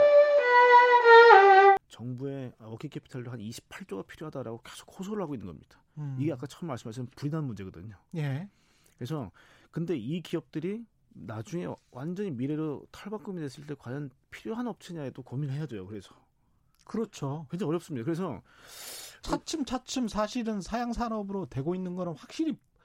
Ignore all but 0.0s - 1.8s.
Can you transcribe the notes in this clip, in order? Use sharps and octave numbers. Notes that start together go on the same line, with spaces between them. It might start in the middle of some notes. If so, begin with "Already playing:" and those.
Already playing: D5
B4
A#4
G4